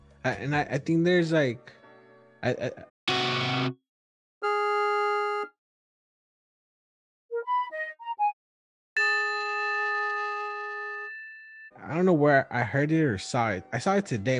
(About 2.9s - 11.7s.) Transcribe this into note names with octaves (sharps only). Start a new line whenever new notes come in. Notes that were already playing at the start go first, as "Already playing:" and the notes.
C3 F#4
G#4 F6
A#4
B5
D#5
A#5
G#5
G#4 A6 E7